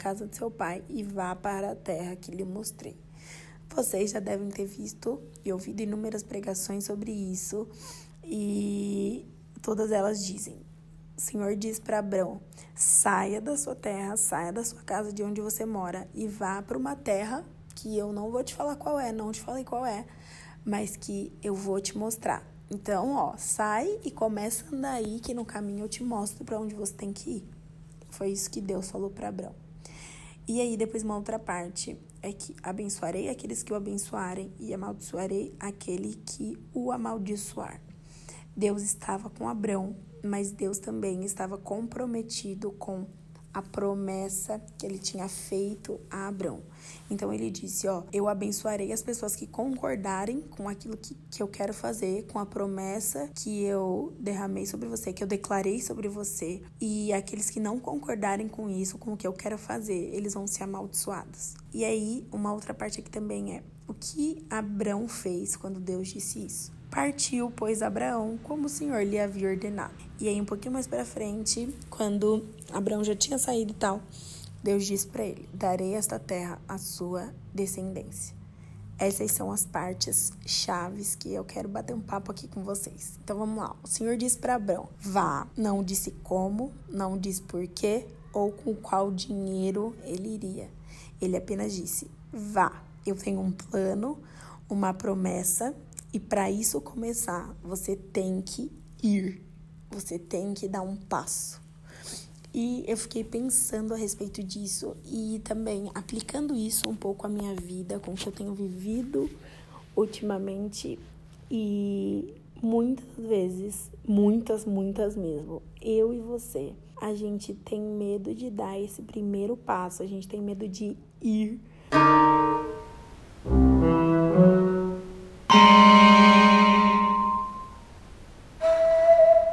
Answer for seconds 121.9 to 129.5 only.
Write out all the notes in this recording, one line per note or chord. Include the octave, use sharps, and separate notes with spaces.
D3 D#4 A#4
C2
E3
F#3
G3 G#3 A#5 C6
E5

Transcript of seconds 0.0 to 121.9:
casa de seu pai e vá para a terra que lhe mostrei. Vocês já devem ter visto e ouvido inúmeras pregações sobre isso e todas elas dizem: O Senhor diz para Abraão: saia da sua terra, saia da sua casa de onde você mora e vá para uma terra que eu não vou te falar qual é, não te falei qual é, mas que eu vou te mostrar. Então, ó, sai e começa a andar aí que no caminho eu te mostro para onde você tem que ir. Foi isso que Deus falou para Abraão. E aí, depois, uma outra parte é que abençoarei aqueles que o abençoarem e amaldiçoarei aquele que o amaldiçoar. Deus estava com Abrão, mas Deus também estava comprometido com a promessa que ele tinha feito a Abrão. Então ele disse: Ó, eu abençoarei as pessoas que concordarem com aquilo que, que eu quero fazer, com a promessa que eu derramei sobre você, que eu declarei sobre você. E aqueles que não concordarem com isso, com o que eu quero fazer, eles vão ser amaldiçoados. E aí, uma outra parte aqui também é: o que Abrão fez quando Deus disse isso? Partiu, pois, Abraão, como o Senhor lhe havia ordenado. E aí, um pouquinho mais para frente, quando Abraão já tinha saído e tal, Deus disse para ele: Darei esta terra à sua descendência. Essas são as partes chaves que eu quero bater um papo aqui com vocês. Então vamos lá. O Senhor disse para Abraão: Vá. Não disse como, não disse porquê, ou com qual dinheiro ele iria. Ele apenas disse: vá, eu tenho um plano, uma promessa, e para isso começar, você tem que ir, você tem que dar um passo. E eu fiquei pensando a respeito disso e também aplicando isso um pouco à minha vida, com o que eu tenho vivido ultimamente. E muitas vezes, muitas, muitas mesmo, eu e você, a gente tem medo de dar esse primeiro passo, a gente tem medo de ir